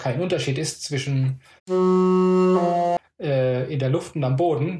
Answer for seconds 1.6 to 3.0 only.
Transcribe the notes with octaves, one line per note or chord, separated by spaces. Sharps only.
F#3
F3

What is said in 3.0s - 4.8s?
äh, in der Luft und am Boden,